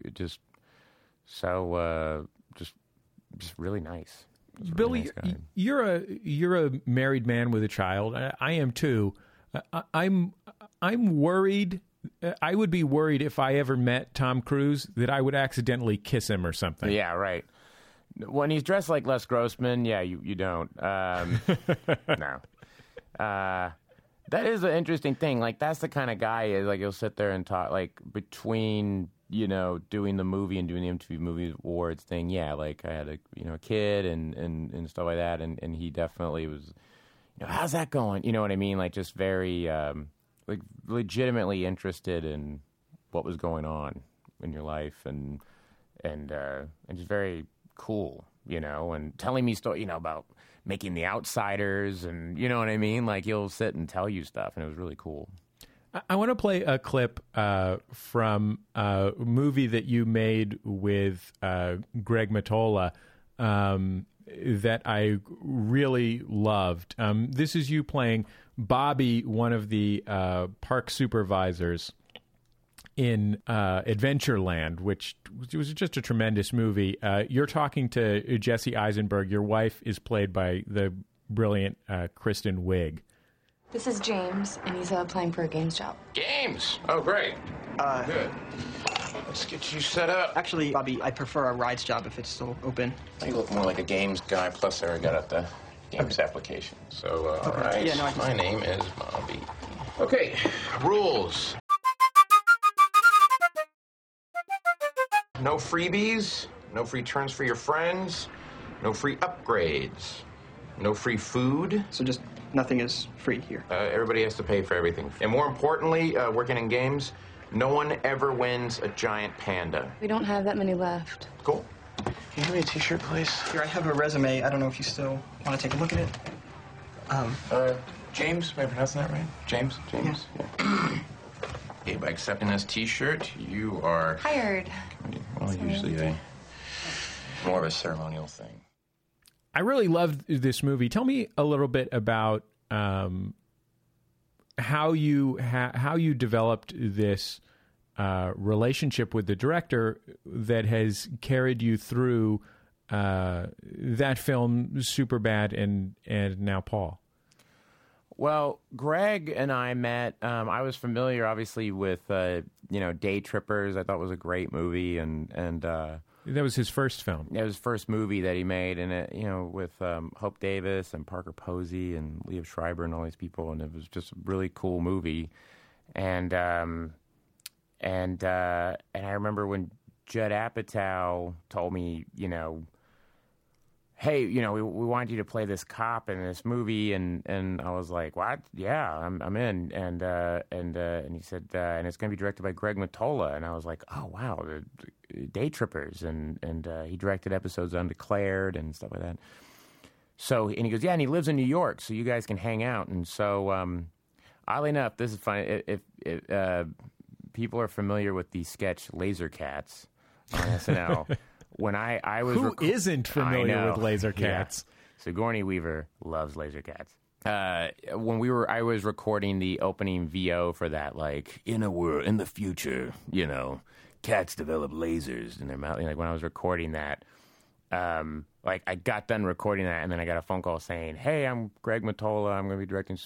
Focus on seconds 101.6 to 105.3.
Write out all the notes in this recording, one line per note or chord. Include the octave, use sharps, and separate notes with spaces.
D6
C6
C6
D6
D#6
F6
D#6
D6
D#6
F6
D#6
D6
C6
F5
D#5
F5
G5
F5
D5
C5
G#5